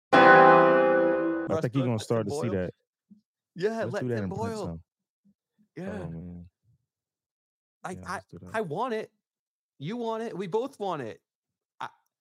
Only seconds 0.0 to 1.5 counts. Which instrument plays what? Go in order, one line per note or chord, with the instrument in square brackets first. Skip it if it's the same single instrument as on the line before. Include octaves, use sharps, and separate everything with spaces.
[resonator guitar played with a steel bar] E2 E3 G3 C4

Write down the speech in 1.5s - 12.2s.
I think you're gonna start to see that. Yeah, Let's let Tim Boyle. Oh, yeah, Oh. I, Yeah, I let's do that. I want it. You want it. We both want it. I,